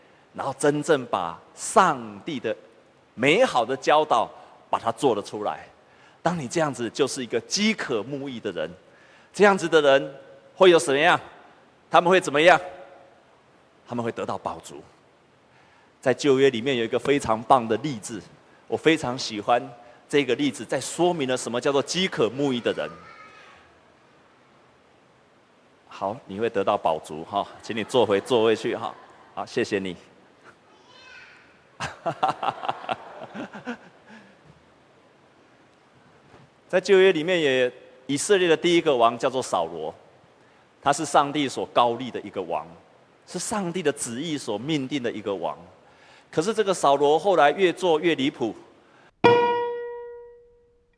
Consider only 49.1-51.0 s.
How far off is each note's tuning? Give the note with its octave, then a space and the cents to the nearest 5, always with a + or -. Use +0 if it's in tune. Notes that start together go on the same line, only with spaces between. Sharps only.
A#4 +45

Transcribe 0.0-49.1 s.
然后真正把上帝的美好的教导把它做了出来。当你这样子，就是一个饥渴慕义的人。这样子的人会有什么样？他们会怎么样？他们会得到饱足。在旧约里面有一个非常棒的例子，我非常喜欢这个例子，在说明了什么叫做饥渴慕义的人。好，你会得到饱足哈，请你坐回座位去哈。好，谢谢你。在旧约里面，也以色列的第一个王叫做扫罗，他是上帝所高立的一个王，是上帝的旨意所命定的一个王。可是这个扫罗后来越做越离谱，